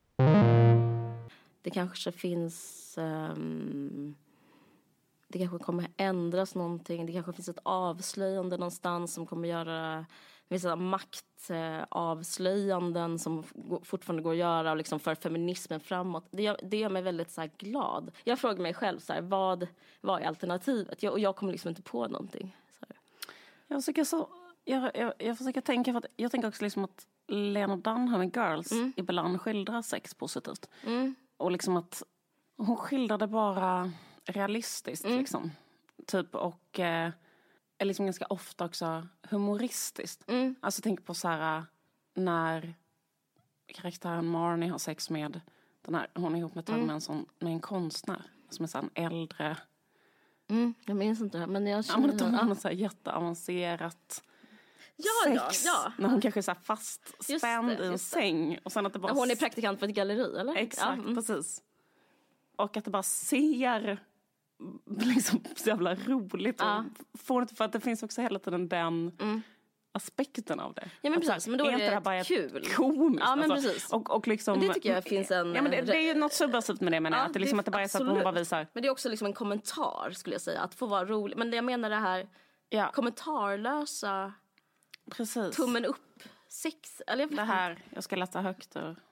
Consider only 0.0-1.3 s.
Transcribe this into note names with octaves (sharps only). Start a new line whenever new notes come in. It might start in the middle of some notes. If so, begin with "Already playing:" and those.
C3
D#3
G#3
A#2